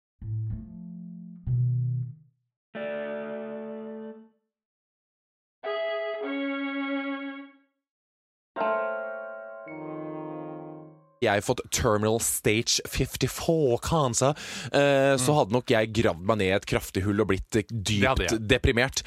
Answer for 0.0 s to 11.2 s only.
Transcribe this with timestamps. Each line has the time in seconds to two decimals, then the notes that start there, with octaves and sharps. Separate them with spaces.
0.22 A2
0.50 F3 A3
1.47 B2 D#3
2.75 A3 D5
5.63 G#4 E5
6.23 C#4 C#5
8.56 A3 A#3 C5 C#5 E5 G5 F6
9.68 F2 D#3 C#7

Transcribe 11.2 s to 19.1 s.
jeg fått terminal stage 54 cancer, eh, så hadde nok jeg gravd meg ned i et kraftig hull og blitt eh, Mm. Det dypt deprimert.